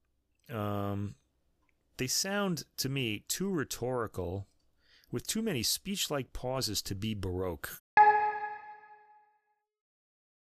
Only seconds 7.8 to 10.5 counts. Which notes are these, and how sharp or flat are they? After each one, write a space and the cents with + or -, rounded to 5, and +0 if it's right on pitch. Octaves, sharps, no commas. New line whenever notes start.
G#4 +40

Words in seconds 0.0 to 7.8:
Um, they sound to me too rhetorical, with too many speech-like pauses to be baroque.